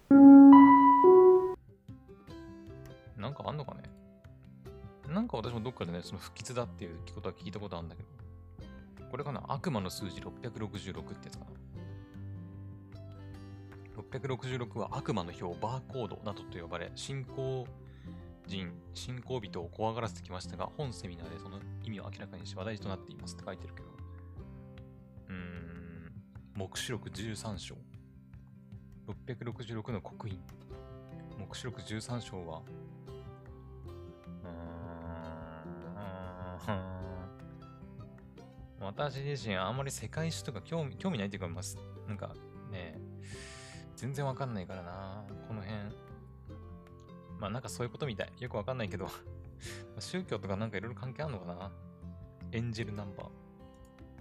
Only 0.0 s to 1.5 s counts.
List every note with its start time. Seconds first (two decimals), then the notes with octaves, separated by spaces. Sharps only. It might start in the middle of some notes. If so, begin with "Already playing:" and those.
0.11 C#4
0.53 B5
1.04 F#4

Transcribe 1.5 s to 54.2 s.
なんかあんのかね？なんか私もどっかでね、その不吉だっていうことは聞いたことあるんだけど。これかな？悪魔の数字666ってやつかな？666は悪魔の表、バーコードなどと呼ばれ、信仰 人、信仰人を怖がらせてきましたが、本セミナーでその意味を明らかにし話題となっていますって書いてるけど。うーん、目視録13章。666の刻印。目視録13章は、私自身あんまり世界史とか興味興味ないというか、まあ、なんかね、全然わかんないからな、この辺。まあなんかそういうことみたい。よくわかんないけど宗教とかなんかいろいろ関係あるのかなエンジェルナンバー。